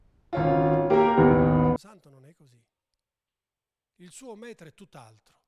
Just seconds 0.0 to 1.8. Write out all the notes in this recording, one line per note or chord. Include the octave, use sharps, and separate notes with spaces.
G#1 C#4 F4
A#3 G4 A#4
A1 D#2 B3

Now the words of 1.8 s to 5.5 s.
Santo non è così. Il suo metro è tutt'altro